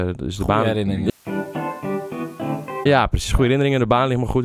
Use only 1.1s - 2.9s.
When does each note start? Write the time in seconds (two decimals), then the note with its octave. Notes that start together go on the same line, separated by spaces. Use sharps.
1.27 E3 G3 D4
1.55 E3 B3 D4 A4 C5
1.83 D3 G3 D4 G4
2.12 E3 B3 F#4
2.40 D3 A3 C4 E4
2.68 G4 C5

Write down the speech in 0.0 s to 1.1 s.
dus de Goeie baan. herinneringen.